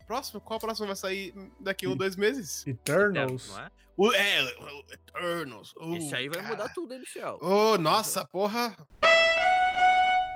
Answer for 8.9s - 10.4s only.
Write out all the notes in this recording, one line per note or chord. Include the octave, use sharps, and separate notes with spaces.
E5
F#5
F#5